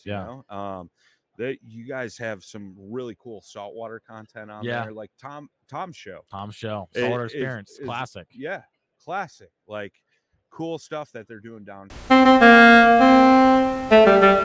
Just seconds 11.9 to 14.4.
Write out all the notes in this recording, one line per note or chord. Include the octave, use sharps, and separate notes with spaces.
C4
C4
A#3
C4
A3
G3
G3